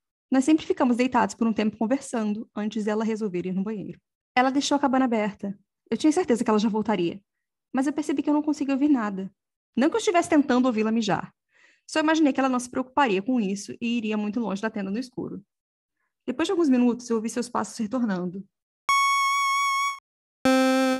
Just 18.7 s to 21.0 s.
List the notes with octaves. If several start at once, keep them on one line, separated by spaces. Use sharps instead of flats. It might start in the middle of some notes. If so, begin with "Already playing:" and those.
C#6
C4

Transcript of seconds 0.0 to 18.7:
Nós sempre ficamos deitados por um tempo conversando antes dela resolver ir no banheiro. Ela deixou a cabana aberta. Eu tinha certeza que ela já voltaria. Mas eu percebi que eu não conseguia ouvir nada. Não que eu estivesse tentando ouvi-la mijar. Só imaginei que ela não se preocuparia com isso e iria muito longe da tenda no escuro. Depois de alguns minutos, eu ouvi seus passos retornando.